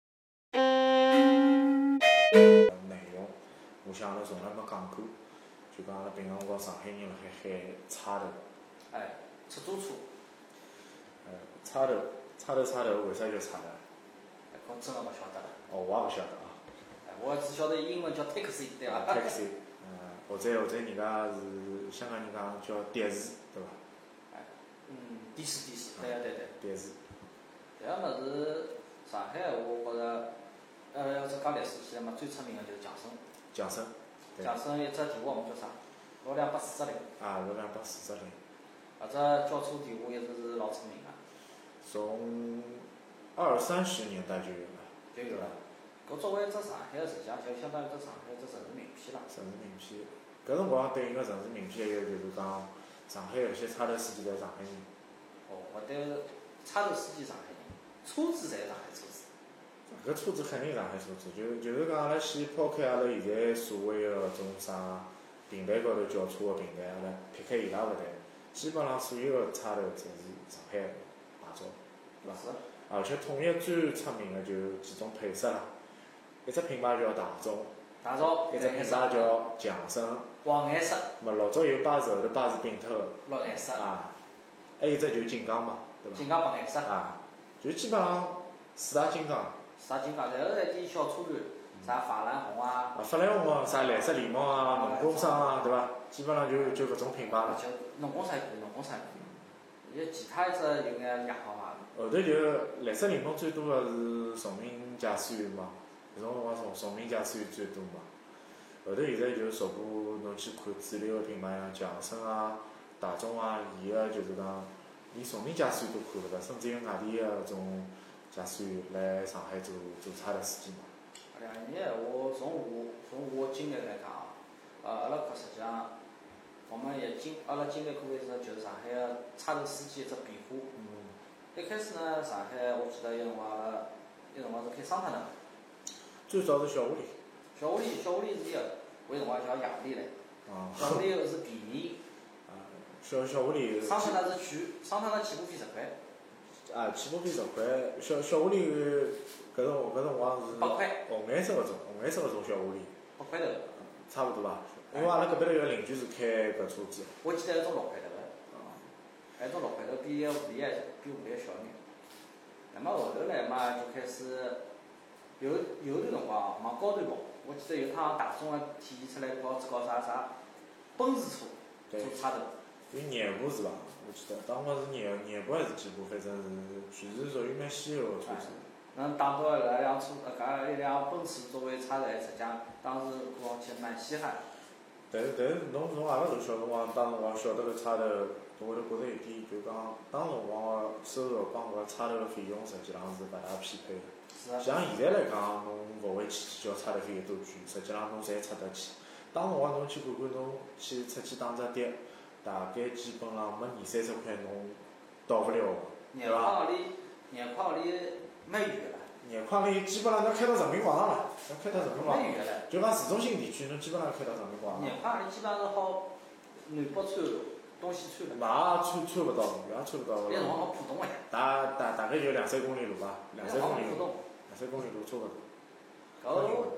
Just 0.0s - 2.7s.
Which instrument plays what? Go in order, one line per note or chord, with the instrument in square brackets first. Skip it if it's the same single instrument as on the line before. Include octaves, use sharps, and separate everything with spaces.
[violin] C4
[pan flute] C#4
[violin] D#5 [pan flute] F5
[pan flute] G#3 [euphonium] A4 [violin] B4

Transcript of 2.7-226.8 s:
内容，我想阿拉从来没讲过，就讲阿拉平常辰光上海人辣海喊差头，哎，出租车，呃，叉头，差头，差头，为啥叫差头？哎，我真个勿晓得了。哦，我也勿晓得啊。哎，我只晓得英文叫 taxi，对伐？taxi，呃，或者或者人家是香港人讲叫的士，对伐？哎，嗯，的士的士，对个对对。的士，迭个物事，上海闲话，我觉着，呃，要是讲历史起来嘛，最出名个就是强生。强生，对强生一只电话号码叫啥？六两八四十零，啊，六两八四十零。搿只叫车电话一直是老出名个，从二三十年代就有了，就有了。搿作为一只上海个，实际上就相当于只上海一只城市名片啦。城市名片。搿辰光对应个城市名片，还有就是讲上海有些差头司机侪上海人，哦，我对差头司机上海人，车子侪是上海车子。搿车子肯定上海车子，就就是讲阿拉先抛开阿拉现在所谓个种啥平台高头叫车个平台，阿拉撇开伊拉勿谈，基本上所有个差头侪是上海牌照，对伐？是。而且统一最出名个就几种配色啦，一只品牌叫大众，大众一只品牌叫强生。黄颜色、么老早有巴士，后头巴士并脱个绿颜色、啊，还有一只就是金刚嘛，对伐？金刚白颜色。啊，就基本上四大金刚，四大金刚？然后一点小车团，啥法兰红啊，啊，法兰红啊，啥蓝色礼帽啊，农工商啊，对伐？基本上就就搿种品牌了。就农工产品，农工产品。有其他一只有眼亚豪嘛，后头就蓝色礼帽最多个是崇明驾驶员嘛，搿种辰光崇崇明驾驶员最多嘛。后头现在就逐步侬去看主流个品牌，像强生啊、大众啊，伊个就是讲连崇明驾驶员都看勿着，甚至有外地个搿种驾驶员来上海做做差头司机嘛。两年闲话，从我从我经历来讲啊，呃，阿拉搿实际上，我们也经阿拉经历过一只就是上海个差头司机一只变化。嗯，一开始呢，上海我记得有辰光阿拉有辰光是开桑塔纳，最早是小狐狸小狐狸小狐狸是一个，我有辰光叫雅狐狸唻，啊，小狐狸个是便宜，啊，小小狐狸桑塔纳是贵，桑塔纳起步费十块，啊，起步费十块，小小狐狸搿种搿辰光是八块，红颜色搿种红颜色搿种小狐狸，八块头。差勿多伐？因为阿拉隔壁头有个邻居是开搿车子，我记得有种六块头个，还有种六块头比狐狸还比狐狸还小眼。那么后头来嘛，就开始有有段辰光往高头跑。我记得有趟大众个体现出来搞搞啥啥奔驰车对做差头，有廿部是伐？我记得当辰是廿廿部还是几部，反正是全是属于蛮稀有个车子。能打到搿辆车，呃搿一辆奔驰作为差头，实际上当时看上去蛮稀罕。但是但是侬从阿拉搿小辰光当辰光晓得搿差头，侬会得觉着一点，就讲当辰光个收入帮搿差头个费用实际上是勿大匹配个。是啊，像现在来讲，侬勿会去计较差头费有多贵，实际上侬侪出得起。当辰光侬去看看，侬去出去打只的，大概基本上没二三十块侬到勿了个，对廿块伐？行钿，廿块行钿蛮远个啦，廿块钿基本上要开到人民广场了，要开到人民广场。蛮远个唻。就讲市中心地区，侬基本上开到人民广场。廿块行钿基本上是好南北穿路，东西穿了。嘛也穿穿勿到，也穿勿到那辰光好浦东哎，大大大概就两三公里路吧，两三公里路。两三公里路差勿多。搿